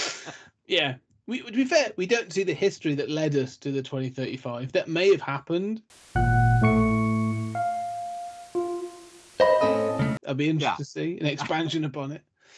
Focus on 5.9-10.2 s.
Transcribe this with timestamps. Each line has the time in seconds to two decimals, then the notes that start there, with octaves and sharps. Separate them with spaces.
6.15 G#1 A#2 F#5 F#6
6.61 A2 A3 C#6 C#7
7.55 F5
8.55 F4
9.40 C5 D#5 B5
9.61 A2 C4 C#4 A4 D#5
9.99 C#3 A3